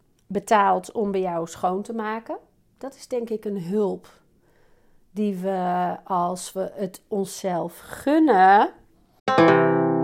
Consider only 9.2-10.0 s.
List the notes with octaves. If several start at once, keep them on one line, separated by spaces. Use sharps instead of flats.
C4
E3
C3